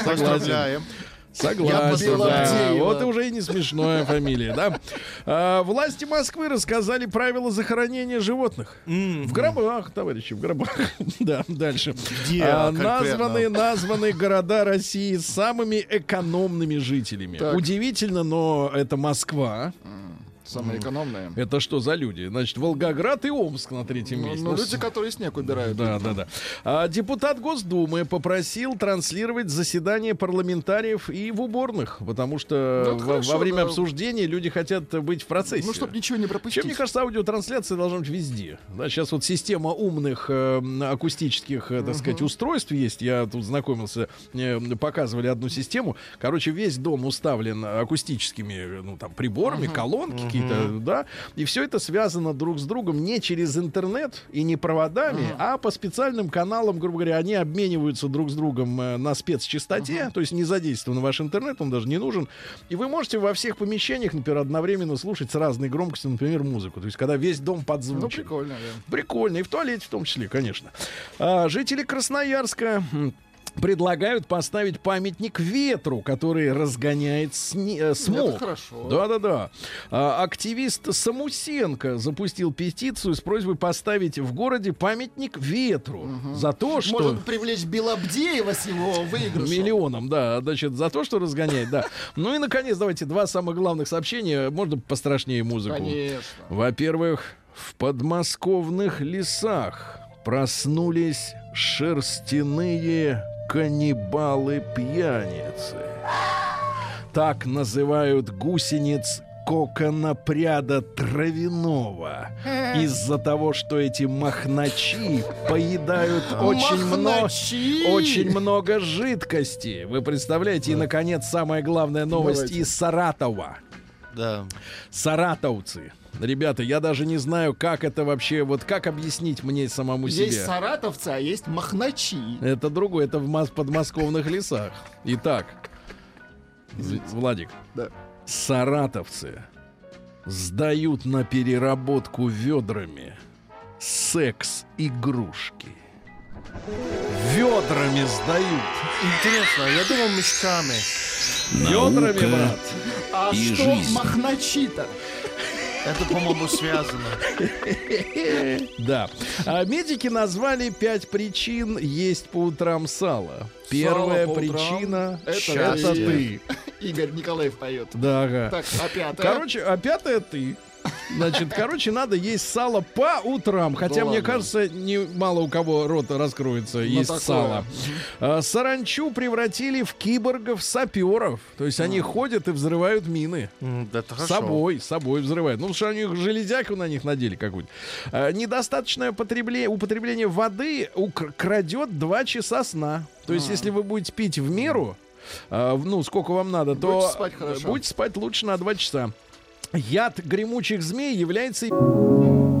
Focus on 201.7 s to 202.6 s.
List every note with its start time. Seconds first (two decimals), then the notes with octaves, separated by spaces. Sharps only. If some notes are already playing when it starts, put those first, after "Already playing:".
Already playing: E3 C#4 F#4
201.79 B2
201.94 G#3
202.09 C#3
202.24 F#1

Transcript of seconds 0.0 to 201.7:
согласен. Поздравляем. Согласен, да. Вот и уже и не смешная фамилия, да. А, власти Москвы рассказали правила захоронения животных. В гробах, товарищи, в гробах. Да, дальше. Где А, названы, названы города России самыми экономными жителями. Так. Удивительно, но это Москва. Самое экономное. Это что за люди? Значит, Волгоград и Омск на третьем Ну, месте. ну, люди, которые снег убирают. да, да, да. А, депутат Госдумы попросил транслировать заседание парламентариев и в уборных, потому что Ну, во, хорошо, во время да. обсуждения люди хотят быть в процессе. Ну, чтобы ничего не пропустить. мне кажется, аудиотрансляция должна быть везде. Да, сейчас вот система умных э, акустических, э, так сказать, устройств есть. Я тут знакомился, э, показывали одну систему. Короче, весь дом уставлен акустическими, ну, там, приборами, колонки какие-то, да. И все это связано друг с другом не через интернет и не проводами, а по специальным каналам, грубо говоря, они обмениваются друг с другом э, на спецчастоте, то есть не задействован ваш интернет, он даже не нужен. И вы можете во всех помещениях, например, одновременно слушать с разной громкостью, например, музыку. То есть когда весь дом Ну, подзвучен. прикольно, да. Прикольно. И в туалете в том числе, конечно. А, жители Красноярска предлагают поставить памятник ветру, который разгоняет сни- э, смог. Это хорошо. Да-да-да. А, активист Самусенко запустил петицию с просьбой поставить в городе памятник ветру за то, что... Может привлечь Белобдеева с его выигрышем. Миллионом, да, значит, за то, что разгоняет, да. Ну и, наконец, давайте два самых главных сообщения. Можно пострашнее музыку? Конечно. Во-первых, в подмосковных лесах проснулись шерстяные каннибалы-пьяницы. Так называют гусениц коконопряда травяного из-за того, что эти махначи поедают очень много, очень много жидкости. Вы представляете? И, наконец, самая главная новость Давайте. из Саратова. Да. Саратовцы. Ребята, я даже не знаю, как это вообще, вот как объяснить мне самому Есть себе. саратовцы, а есть махначи. Это другое, это в подмосковных лесах. Итак, Владик, Да. саратовцы сдают на переработку ведрами секс-игрушки. Ведрами сдают. Интересно, я думал мешками. Наука брат. А И что жизнь. махначи-то? Это, по-моему, связано. Да. А медики назвали пять причин есть по утрам сало. Первая по утрам причина это ты. Игорь Николаев поет. Да, ага. Так, а пятое? Короче, а пятое ты. Значит, короче, надо есть сало по утрам. Хотя, Да мне ладно. кажется, не мало у кого рот раскроется есть такое. сало. А, Саранчу превратили в киборгов-саперов. То есть они ходят и взрывают мины. Это С собой, с собой взрывают. Ну, потому что они железяку на них надели какую-то. А, недостаточное потребле- употребление воды ук- крадет 2 часа сна. То есть, если вы будете пить в меру, а, ну, сколько вам надо, то Будете спать хорошо. будете спать лучше на 2 часа. Яд гремучих змей является